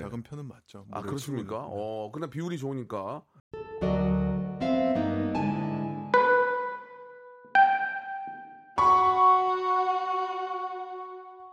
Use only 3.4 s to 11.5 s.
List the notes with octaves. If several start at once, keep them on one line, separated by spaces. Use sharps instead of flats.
A4
D2 F#3 F#4 A#4 D5 D#5
B3 C4 E5 F5
G2 A#3 B3 D#4
G#2 D3 G#3 E4 G#5 A5
B4
G5
F#4 B5 C#6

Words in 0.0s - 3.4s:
작은 편은 맞죠. 아 그렇습니까? 네. 어, 그냥 비율이 좋으니까.